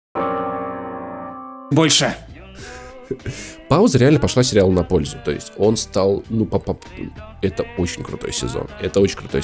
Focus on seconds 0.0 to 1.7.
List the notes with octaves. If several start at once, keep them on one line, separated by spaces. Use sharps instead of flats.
A#1 F#2 C4 A#4 C#5 D5